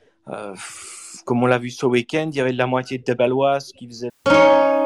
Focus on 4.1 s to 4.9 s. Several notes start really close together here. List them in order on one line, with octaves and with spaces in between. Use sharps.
C#4 D#4 C#5